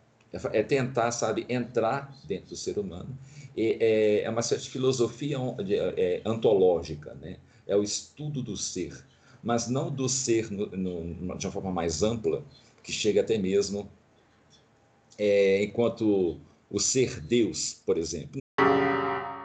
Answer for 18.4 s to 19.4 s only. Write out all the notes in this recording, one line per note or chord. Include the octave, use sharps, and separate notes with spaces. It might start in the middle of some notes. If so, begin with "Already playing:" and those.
A#1 F#2 C#3 G3